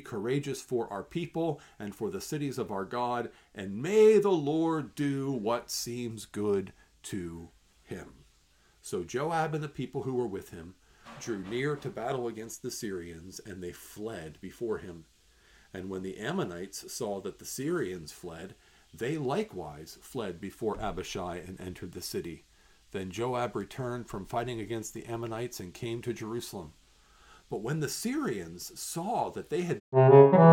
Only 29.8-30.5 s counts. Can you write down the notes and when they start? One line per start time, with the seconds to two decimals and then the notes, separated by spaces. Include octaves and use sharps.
29.95 C3
30.09 C#3
30.32 F#3
30.36 E3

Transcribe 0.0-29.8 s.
courageous for our people and for the cities of our God. And may the Lord do what seems good to him. So Joab and the people who were with him drew near to battle against the Syrians, and they fled before him. And when the Ammonites saw that the Syrians fled, they likewise fled before Abishai and entered the city. Then Joab returned from fighting against the Ammonites and came to Jerusalem. But when the Syrians saw that they had